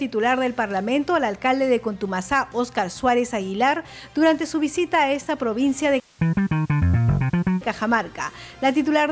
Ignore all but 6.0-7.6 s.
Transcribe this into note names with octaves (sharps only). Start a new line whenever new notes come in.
E3
G3
D#3
D3
F2
A#2
F#1
C3
F3
F#3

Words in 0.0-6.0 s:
titular del Parlamento, el alcalde de Contumazá, Óscar Suárez Aguilar, durante su visita a esta provincia de